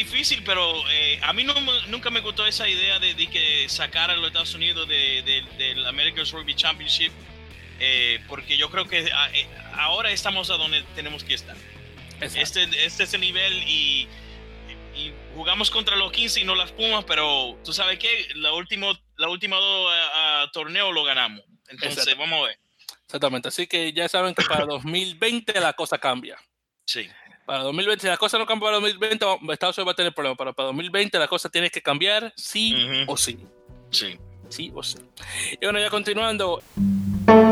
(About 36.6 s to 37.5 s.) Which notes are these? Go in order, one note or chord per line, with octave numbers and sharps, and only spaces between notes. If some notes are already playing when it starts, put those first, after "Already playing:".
G2
F3
A3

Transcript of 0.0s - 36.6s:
difícil, pero eh, a mí no, nunca me gustó esa idea de, que sacar a los Estados Unidos del American Rugby Championship, eh, porque yo creo que ahora estamos a donde tenemos que estar. Este, este es el nivel y, jugamos contra los 15 y no las Pumas, pero tú sabes que la última la última dos torneos lo ganamos. Entonces, vamos a ver. Exactamente. Así que ya saben que para 2020 la cosa cambia. Sí. Para 2020, si la cosa no cambia para 2020, Estados Unidos va a tener problemas. Pero para 2020 la cosa tiene que cambiar sí o sí. Sí. Sí o sí. Y bueno, ya continuando,